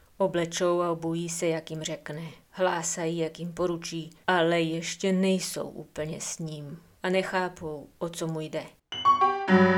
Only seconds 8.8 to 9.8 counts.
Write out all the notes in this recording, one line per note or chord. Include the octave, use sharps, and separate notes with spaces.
F#7
C#6
G4
G2 F#3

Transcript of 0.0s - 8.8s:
oblečou a obují se, jak jim řekne, hlásají, jak jim poručí, ale ještě nejsou úplně s ním a nechápou, o co mu jde.